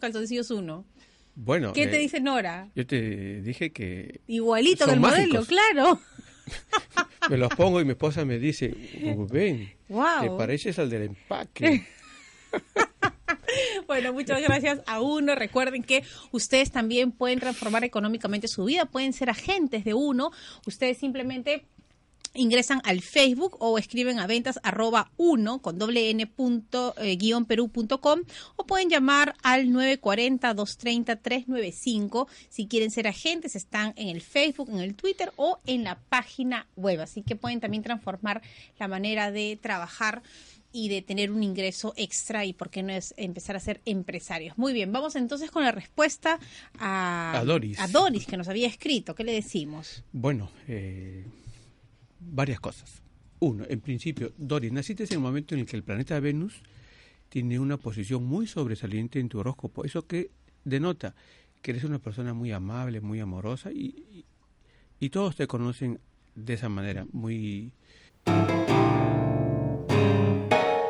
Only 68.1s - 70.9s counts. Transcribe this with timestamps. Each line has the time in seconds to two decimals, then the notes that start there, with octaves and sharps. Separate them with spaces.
68.27 G#2 D3 F3 E4
68.48 E4 C5
68.68 C#2 A#2 D3 F3 E4 G4
69.89 G#2 C#3 F3 G3 G#3
70.51 A4 A#4 C#5 D#5 F#5 G#5